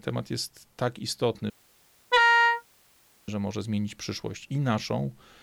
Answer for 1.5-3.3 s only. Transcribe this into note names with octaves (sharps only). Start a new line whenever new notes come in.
B4
A#4